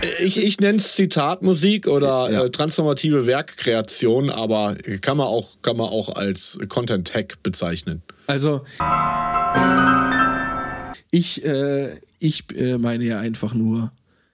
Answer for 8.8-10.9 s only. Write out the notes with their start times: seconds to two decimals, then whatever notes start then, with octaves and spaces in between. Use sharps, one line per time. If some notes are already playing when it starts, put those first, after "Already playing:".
Already playing: D#2 D#3 F#3 B5 C6 D#6
8.92 C6 E6
9.34 C6 E6
9.55 C3 F#3 C4 G6
9.63 F#6
9.70 E6
9.77 D#6 F#6
9.87 E6 G6
10.12 A6
10.19 E6 G6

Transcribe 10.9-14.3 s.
ich, äh, ich äh, meine ja einfach nur,